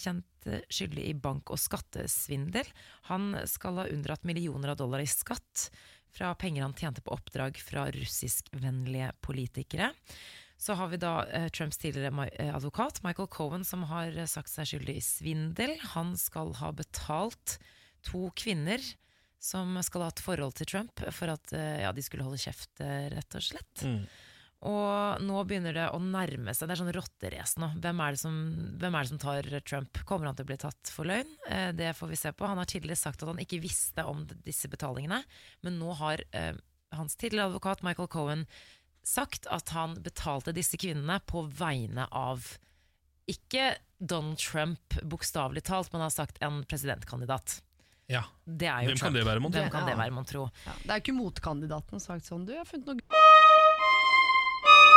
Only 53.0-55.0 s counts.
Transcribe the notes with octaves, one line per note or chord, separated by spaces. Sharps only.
D#5
C6
D5 D#6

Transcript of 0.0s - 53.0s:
kjent skyldig i bank- og skattesvindel. Han skal ha unndratt millioner av dollar i skatt fra penger han tjente på oppdrag fra russiskvennlige politikere. Så har vi da eh, Trumps tidligere eh, advokat Michael Cohen som har eh, sagt seg skyldig i svindel. Han skal ha betalt to kvinner som skal ha hatt forhold til Trump for at ja, de skulle holde kjeft, rett og slett. Og nå begynner det å nærme seg. Det er sånn rotterace nå. Hvem er, det som, hvem er det som tar Trump? Kommer han til å bli tatt for løgn? Det får vi se på. Han har tidligere sagt at han ikke visste om disse betalingene, men nå har eh, hans tidligere advokat Michael Cohen sagt at han betalte disse kvinnene på vegne av ikke Donald Trump bokstavelig talt, men har sagt en presidentkandidat. Ja. Det er jo Hvem kan det være, mon tro? Hvem det være, man tro? Ja, det er jo ikke motkandidaten som har sagt sånn Du, jeg har funnet noe